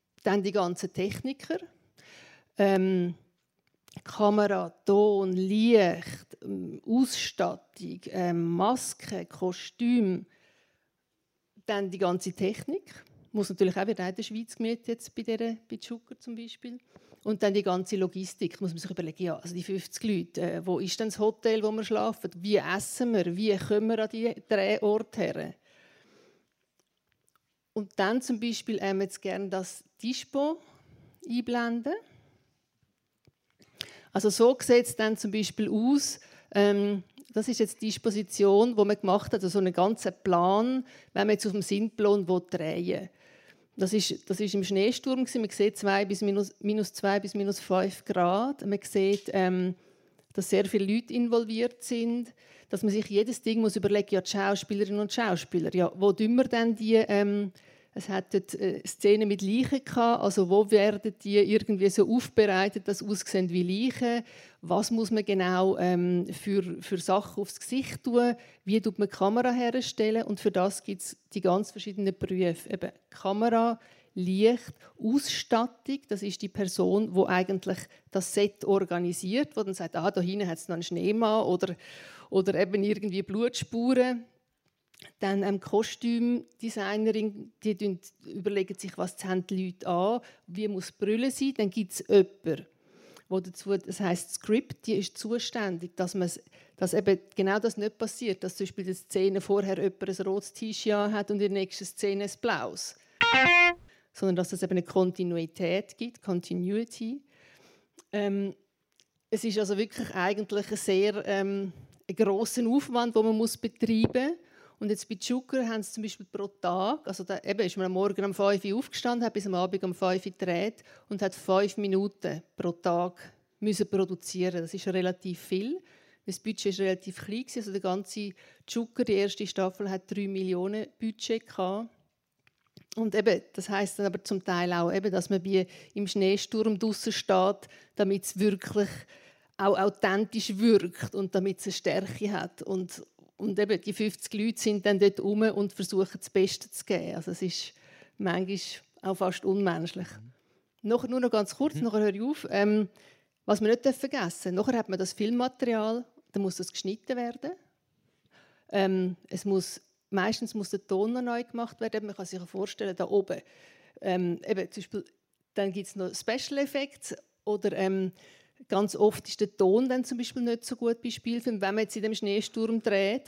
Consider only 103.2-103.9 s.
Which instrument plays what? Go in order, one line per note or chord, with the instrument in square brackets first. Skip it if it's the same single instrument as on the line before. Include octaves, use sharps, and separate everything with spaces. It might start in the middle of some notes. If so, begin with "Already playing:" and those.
[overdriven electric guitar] A#4
C4
F4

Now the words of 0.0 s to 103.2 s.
Dann die ganzen Techniker. Ähm, Kamera, Ton, Licht, ähm, Ausstattung, ähm, Maske, Kostüm, dann die ganze Technik. Muss natürlich auch wieder in der Schweiz gemietet, jetzt bei, der, bei Zucker zum Beispiel. Und dann die ganze Logistik, muss man sich überlegen, ja, also die 50 Leute, äh, wo ist denn das Hotel, wo wir schlafen? Wie essen wir? Wie kommen wir an die Drehorte her? Und dann zum Beispiel ähm, jetzt gerne das Dispo einblenden. Also so sieht es dann zum Beispiel aus. Ähm, das ist jetzt die Disposition, die man gemacht hat, also einen ganzen Plan, wenn man jetzt auf dem Sintplan drehen. Das ist, das ist im Schneesturm. Man sieht zwei bis minus, minus 2 bis minus 5 Grad. Man sieht, ähm, dass sehr viele Leute involviert sind, dass man sich jedes Ding muss überlegen ja, die Schauspielerinnen und Schauspieler, ja, wo tun wir denn die ähm, es hat äh, Szenen mit Leichen gehabt, also wo werden die irgendwie so aufbereitet, dass aussehen wie Leichen? Was muss man genau ähm, für, für Sachen aufs Gesicht tun? Wie tut man die Kamera herstellen? Und für das gibt es die ganz verschiedenen Berufe. Eben Kamera, Licht, Ausstattung, das ist die Person, wo eigentlich das Set organisiert, wo dann sagt, ah, da hinten hat es noch einen Schneemann oder, oder eben irgendwie Blutspuren dann ähm, Kostümdesignerin, die überlegen sich, was die Leute an, wie muss Brille sein. Dann gibt es jemanden, wo dazu, das heißt Script, die ist zuständig, dass, dass eben genau das nicht passiert, dass zum Beispiel in der Szene vorher jemand ein rotes T-Shirt hat und in der nächsten Szene ein blaues,